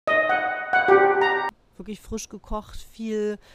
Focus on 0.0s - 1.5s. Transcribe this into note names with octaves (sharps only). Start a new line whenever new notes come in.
D#5
F#5
F#5
G4
A#5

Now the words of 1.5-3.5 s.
wirklich frisch gekocht, viel